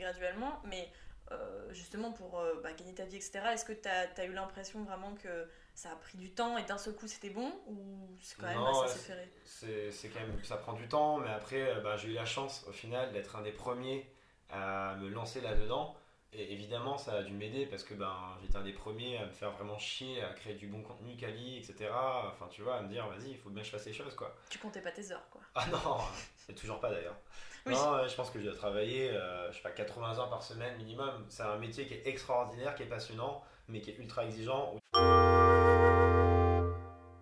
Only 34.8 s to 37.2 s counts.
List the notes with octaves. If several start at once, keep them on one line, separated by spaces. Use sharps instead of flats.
F2 F4 G4 A#4 D6